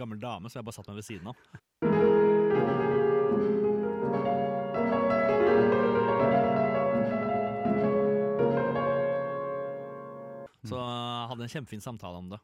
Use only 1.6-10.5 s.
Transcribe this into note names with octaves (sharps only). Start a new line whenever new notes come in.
E3 G#3 A#4
G#4
A#4
G4
C#3 F3 A#3 G#4
G4
G#4
G4
C3 F3 G#3
G#4
A#4
C#3 G3 A#3
C#5
F5
C3 G3 A#3 E5
C#5
E5
G#4
F4
A#2 G3 A#3 G4
C5
A#4
A#4
C#5
C#3 G3 A#3 E5
F5
E5
E5
C#5
A#2 G#3
E5
E5
F5
F5
C#3 F3 G#3 E5
C#5
C#3 F3 A#3 A#4
C5
C#5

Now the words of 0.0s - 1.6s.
gammel dame Så jeg bare satt meg ved siden av.